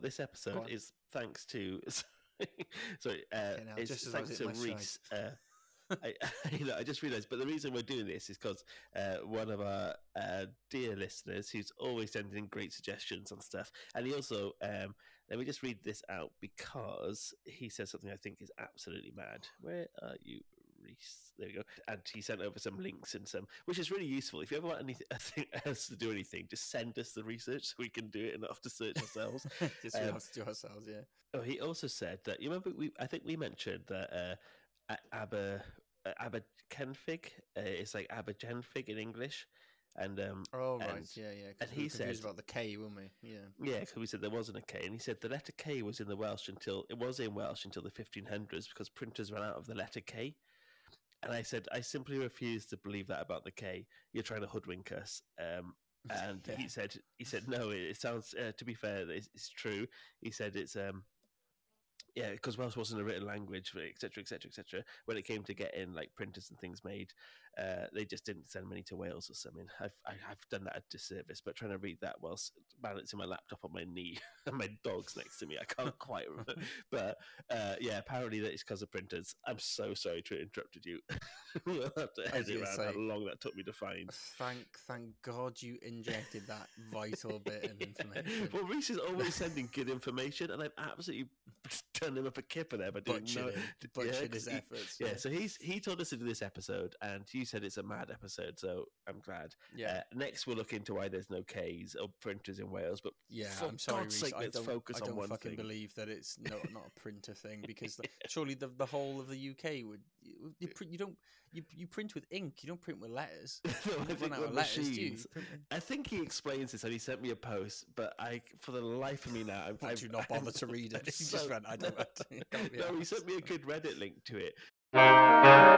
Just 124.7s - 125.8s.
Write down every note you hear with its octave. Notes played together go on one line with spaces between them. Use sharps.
C3 D#4
A#3
C#3
G3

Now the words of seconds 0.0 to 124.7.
This episode is thanks to sorry, uh, Okay, now, it's thanks to Reese. Uh, I, you know, I just realised, but the reason we're doing this is because uh, one of our uh, dear listeners, who's always sending in great suggestions on stuff, and he also, um, let me just read this out because he says something I think is absolutely mad. Where are you, Reese? There we go. And he sent over some links and some, which is really useful. If you ever want anything else to do anything, just send us the research so we can do it and not have to search ourselves. Just Um, have to do ourselves, yeah. Oh, he also said that you remember we I think we mentioned that uh, A- Aber uh, Aberkenfig uh, it's like Abergenfig in English, and um, Oh right, and- yeah, yeah. and he said- about the K, weren't we? Yeah. yeah, because we said there wasn't a K, and he said the letter K was in the Welsh until it was in Welsh until the 1500s because printers ran out of the letter K. And I said, I simply refuse to believe that about the K. You're trying to hoodwink us. Um, and Yeah. he said, he said, no. It, it sounds, uh, to be fair, it's, it's true. He said it's, um, yeah, because Welsh wasn't a written language, etc., etc., etc. When it came to getting like printers and things made, uh, they just didn't send money to Wales or something. I've I, I've done that a disservice, but trying to read that whilst balancing my laptop on my knee and my dog's next to me, I can't quite remember. But uh, yeah, apparently that is because of printers. I'm so sorry to have interrupted you. we'll have to edit around say- how long that took me to find. Thank, thank God you injected that vital bit of information. well, Reese is always sending good information, and I'm absolutely turned him up a kipper there no, Butchered, him, yeah, his he- efforts. Yeah, so he's he told us to do this episode, and you said it's a mad episode, so I'm glad. yeah, Uh, next, we'll look into why there's no Ks or printers in Wales, but yeah. I'm sorry, Reece. sake, I let's don't, focus I on don't one fucking thing. believe that it's no, not a printer thing because the, surely the the whole of the UK would you, you, print, you don't you, you print with ink. You don't print with letters. No, I think with letters, machines. You print with- I think he explains this, and he sent me a post, but I, for the life of me now, I'm, Would I'm you not bother to read it? I'm just so- went, I don't want to. Can't no, he sent me a good Reddit link to it,